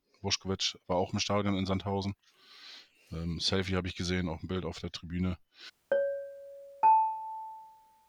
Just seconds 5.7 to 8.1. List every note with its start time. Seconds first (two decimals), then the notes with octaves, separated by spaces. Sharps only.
5.92 C#5
6.83 A5